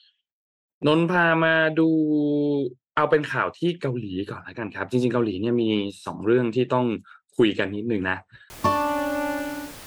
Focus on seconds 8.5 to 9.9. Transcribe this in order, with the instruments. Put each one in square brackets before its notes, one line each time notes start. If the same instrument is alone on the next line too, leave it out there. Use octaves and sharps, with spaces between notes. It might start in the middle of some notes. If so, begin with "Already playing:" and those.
[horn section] C#4 D4 [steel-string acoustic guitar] D5 A5 [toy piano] C#6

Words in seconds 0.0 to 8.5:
นนพามาดูเอาเป็นข่าวที่เกาหลีก่อนแล้วกันครับ จริง ๆ เกาหลีเนี่ยมีสองเรื่องที่ต้องคุยกันนิดนึงนะ